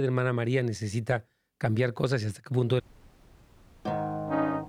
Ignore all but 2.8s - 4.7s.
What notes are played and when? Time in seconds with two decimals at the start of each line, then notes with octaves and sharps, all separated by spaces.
3.85 G#2 D#3
4.29 G2 C#4 D#4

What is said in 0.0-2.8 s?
hermana María, necesita cambiar cosas y hasta qué punto